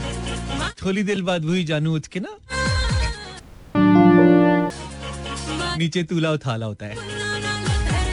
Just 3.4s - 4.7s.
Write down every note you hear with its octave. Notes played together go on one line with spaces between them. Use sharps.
A2 D#3 F#3 D4
F3 F4
D#4 A#4 C#5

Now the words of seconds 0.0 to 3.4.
थोड़ी देर बाद वही जानू उठ के ना